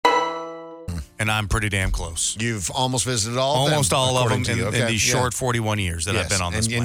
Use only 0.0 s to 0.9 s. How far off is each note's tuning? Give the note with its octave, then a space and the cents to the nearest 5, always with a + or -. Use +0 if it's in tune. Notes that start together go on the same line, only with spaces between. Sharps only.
E3 +0 B5 +0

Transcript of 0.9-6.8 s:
And I'm pretty damn close. You've almost visited all of Almost them, all of them in, you. in these Yeah. short 41 years that I've been on this and, planet.